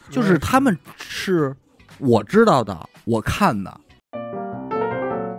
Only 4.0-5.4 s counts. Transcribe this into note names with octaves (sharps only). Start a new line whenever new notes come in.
A#2 D5
G3 A#3
C2
A#2 F#3 A4
A#4
C2 C5
G4
A#2 F#3 A4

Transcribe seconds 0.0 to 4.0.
就是他们是我知道的，我看的，